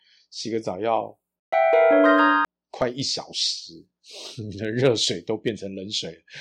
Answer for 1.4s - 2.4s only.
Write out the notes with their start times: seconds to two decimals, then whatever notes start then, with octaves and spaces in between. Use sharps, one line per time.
1.52 E5 F#5 G5
1.73 A#4 B4 E5
1.91 D4 C#5
2.04 C6 D#6 F6 G6 A#6
2.18 A#5 D#6 G6 G#6